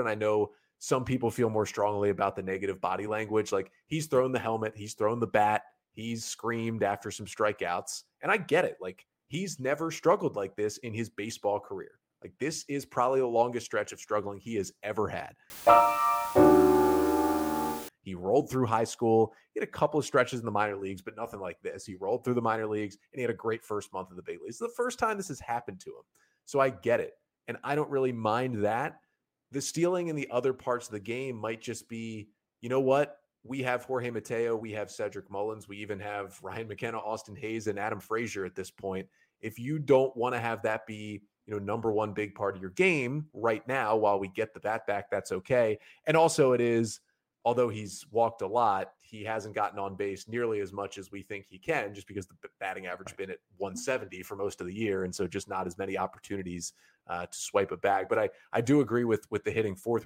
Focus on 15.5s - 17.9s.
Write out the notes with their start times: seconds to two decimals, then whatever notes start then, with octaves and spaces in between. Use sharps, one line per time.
15.67 D5 F5 A#5 D6 E6
16.35 D#2 D4 F#4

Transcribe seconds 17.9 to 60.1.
He rolled through high school. He had a couple of stretches in the minor leagues, but nothing like this. He rolled through the minor leagues and he had a great first month of the big leagues. It's the first time this has happened to him. So I get it. And I don't really mind that. The stealing in the other parts of the game might just be, you know what? We have Jorge Mateo, we have Cedric Mullins, we even have Ryan McKenna, Austin Hays, and Adam Frazier at this point. If you don't want to have that be you know number one big part of your game right now while we get the bat back that's okay and also it is although he's walked a lot, he hasn't gotten on base nearly as much as we think he can, just because the batting average been at 170 for most of the year, and so just not as many opportunities uh, to swipe a bag. But I I do agree with with the hitting fourth.